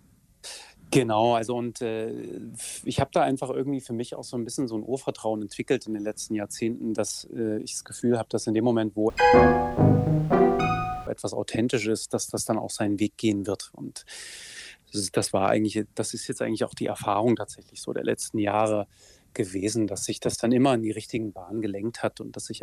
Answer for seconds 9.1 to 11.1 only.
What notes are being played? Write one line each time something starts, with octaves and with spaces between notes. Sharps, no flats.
B4 G#5 B5 G6 C7 D#7
D#2 B3 F4 F#4 D5 G#5
G#2 C3 D#3 B3
D#3
F#3 G3 B3 F4 G4
A1 F#5 D#6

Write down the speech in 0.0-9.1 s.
Genau, also und äh, ich habe da einfach irgendwie für mich auch so ein bisschen so ein Urvertrauen entwickelt in den letzten Jahrzehnten, dass äh, ich das Gefühl habe, dass in dem Moment, wo